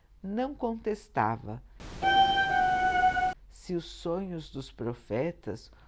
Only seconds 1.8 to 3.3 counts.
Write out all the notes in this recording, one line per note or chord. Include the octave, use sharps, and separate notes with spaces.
G5
F#5